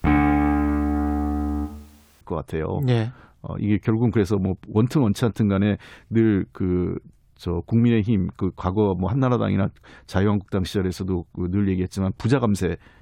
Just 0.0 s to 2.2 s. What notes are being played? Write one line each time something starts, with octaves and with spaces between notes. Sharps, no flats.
D2 D3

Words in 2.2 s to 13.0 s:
것 같아요. 네. 어 이게 결국은 그래서 뭐 원튼 원치 않든 간에 늘그 저 국민의힘 그 과거 뭐 한나라당이나 자유한국당 시절에서도 그 늘 얘기했지만 부자 감세의